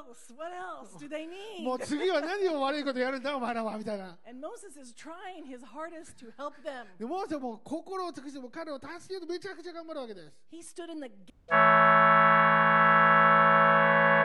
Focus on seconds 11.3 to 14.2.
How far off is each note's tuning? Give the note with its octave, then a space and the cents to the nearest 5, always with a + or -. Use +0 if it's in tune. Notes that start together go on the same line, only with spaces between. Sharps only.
E3 +0 A3 +0 C#5 +5